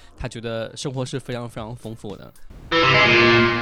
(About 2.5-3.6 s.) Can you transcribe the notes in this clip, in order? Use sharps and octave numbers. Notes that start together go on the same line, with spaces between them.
E3
C3
G#3
A#2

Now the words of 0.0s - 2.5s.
他觉得生活是非常非常丰富的